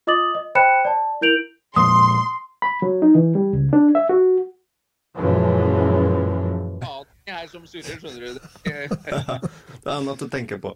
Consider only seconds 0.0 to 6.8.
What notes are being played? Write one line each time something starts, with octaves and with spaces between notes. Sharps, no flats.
F4 D#5 D6 D#6 A6 F#7
D#5
C5 G5 B5 F#6 C#7 E7
D5 A5
E4 A#4 G6 D7 F7 F#7
A#2 F3 G#3 C6 D#6
B5
F#3
D#4
E3
G3
C#2
D4
E5
F#4
F#2 A#2 E3 F3 G#3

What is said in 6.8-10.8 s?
annet her som surrer, skjønner du. Det- är annat att tänka på.